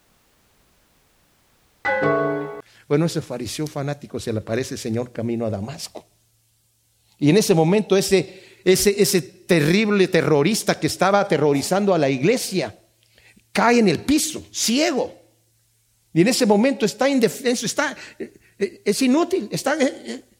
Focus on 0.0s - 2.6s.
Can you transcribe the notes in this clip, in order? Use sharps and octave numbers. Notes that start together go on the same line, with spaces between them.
C5 G#5 F#6 B6
D3 G#4 A#4 E5 C#6